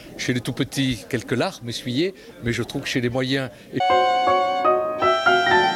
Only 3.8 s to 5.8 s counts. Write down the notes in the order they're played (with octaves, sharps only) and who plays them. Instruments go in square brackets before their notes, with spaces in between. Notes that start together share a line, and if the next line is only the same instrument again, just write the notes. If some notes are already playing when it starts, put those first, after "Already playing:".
Already playing: [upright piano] C#5 [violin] F#5
[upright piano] C5 C6
C#5 C#6
D#5 D#6
[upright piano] E5 E6 [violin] G5
[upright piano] F5 F6
A#6
A5 A6